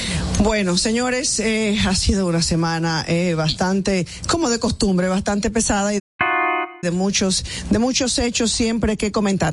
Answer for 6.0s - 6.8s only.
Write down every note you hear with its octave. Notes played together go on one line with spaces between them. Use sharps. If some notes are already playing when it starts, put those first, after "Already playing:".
D#4 F4 F#4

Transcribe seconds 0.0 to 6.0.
Bueno, señores, eh, ha sido una semana eh, bastante, como de costumbre, bastante pesada y